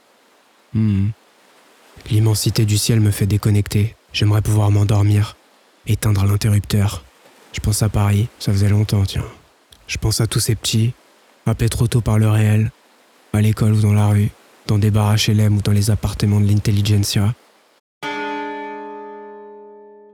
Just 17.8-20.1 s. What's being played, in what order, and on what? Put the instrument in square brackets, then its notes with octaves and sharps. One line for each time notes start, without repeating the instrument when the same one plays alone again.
[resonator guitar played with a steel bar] G#3 D4